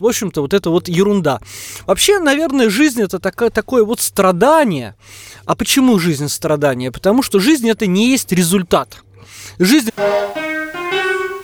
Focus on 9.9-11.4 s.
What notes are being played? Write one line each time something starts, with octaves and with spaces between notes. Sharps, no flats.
G3 A#3
D#4
F4
F#4 G4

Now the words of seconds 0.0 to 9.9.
в общем-то, вот эта вот ерунда. Вообще, наверное, жизнь это такое, такое вот страдание. А почему жизнь страдание? Потому что жизнь это не есть результат. Жизнь